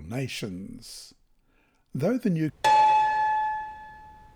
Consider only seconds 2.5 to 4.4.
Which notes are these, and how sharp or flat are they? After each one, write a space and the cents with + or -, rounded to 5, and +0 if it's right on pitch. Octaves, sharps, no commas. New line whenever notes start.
A5 -35